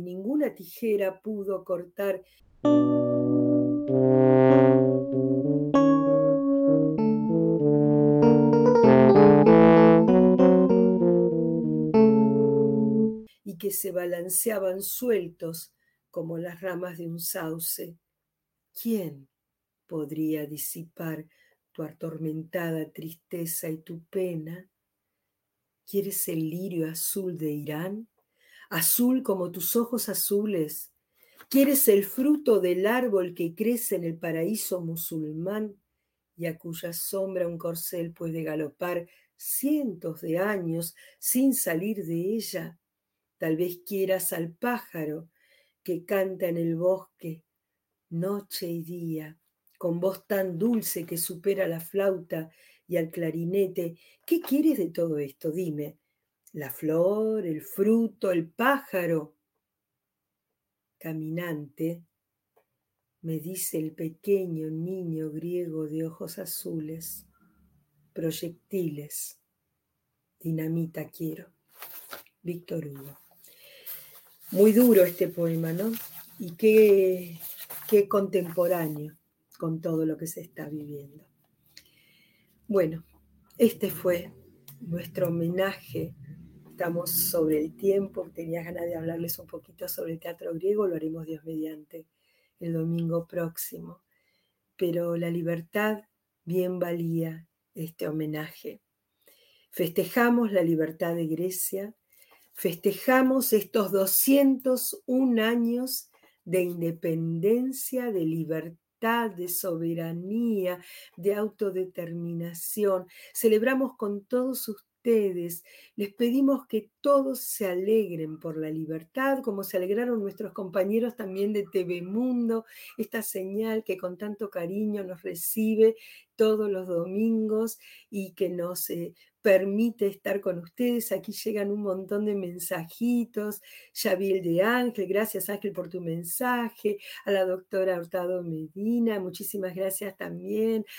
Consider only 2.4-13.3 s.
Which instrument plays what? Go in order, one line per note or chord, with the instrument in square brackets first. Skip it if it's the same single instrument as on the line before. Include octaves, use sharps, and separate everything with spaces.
[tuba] B2 [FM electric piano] D4 D5
[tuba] C3
[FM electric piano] C#4 C#5
[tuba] C3
D3
[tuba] D#3 [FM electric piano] C#4 C#5
[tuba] D#3
D#3
[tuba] D3 [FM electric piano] A3 A4
[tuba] E3
D3
[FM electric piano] A#3 A#4
A#3 A#4
B4
A#4
[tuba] C3 [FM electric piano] A3 A4
[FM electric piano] G4
[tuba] D3 [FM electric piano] G#3 G#4
[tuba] E3 [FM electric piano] A3 A4
[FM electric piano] A3 A4
[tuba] F#3 [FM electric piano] B3 B4
[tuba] F#3 [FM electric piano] C4 C5
[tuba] F#3 [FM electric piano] A#3 A#4
[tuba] F3
E3
D#3
[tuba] C#3 [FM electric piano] A3 A4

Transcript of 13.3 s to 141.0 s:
y que se balanceaban sueltos como las ramas de un sauce? ¿Quién podría disipar tu atormentada tristeza y tu pena? ¿Quieres el lirio azul de Irán? azul como tus ojos azules. ¿Quieres el fruto del árbol que crece en el paraíso musulmán y a cuya sombra un corcel puede galopar cientos de años sin salir de ella. Tal vez quieras al pájaro que canta en el bosque noche y día, con voz tan dulce que supera la flauta y al clarinete. ¿Qué quieres de todo esto? Dime. La flor, el fruto, el pájaro. Caminante, me dice el pequeño niño griego de ojos azules, proyectiles, dinamita quiero. Víctor Hugo. Muy duro este poema, ¿no? Y qué, qué contemporáneo con todo lo que se está viviendo. Bueno, este fue nuestro homenaje. Sobre el tiempo. Tenía ganas de hablarles un poquito sobre el teatro griego. Lo haremos Dios mediante el domingo próximo. Pero la libertad bien valía este homenaje. Festejamos la libertad de Grecia, festejamos estos 201 años de independencia, de libertad, de soberanía, de autodeterminación. Celebramos con todos ustedes, les pedimos que todos se alegren por la libertad, como se alegraron nuestros compañeros también de TV Mundo, esta señal que con tanto cariño nos recibe todos los domingos y que nos eh, permite estar con ustedes. Aquí llegan un montón de mensajitos. Yaviel de Ángel, gracias Ángel por tu mensaje. A la doctora Hurtado Medina, muchísimas gracias también.